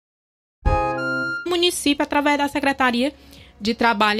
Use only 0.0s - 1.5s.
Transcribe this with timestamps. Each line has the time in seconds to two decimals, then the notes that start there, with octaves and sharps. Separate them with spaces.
0.66 C3 E4 G#4 G#5
0.98 F6